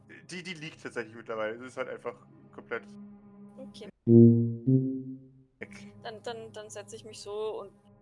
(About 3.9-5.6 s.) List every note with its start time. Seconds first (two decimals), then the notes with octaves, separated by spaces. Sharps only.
4.07 A#2
4.67 C3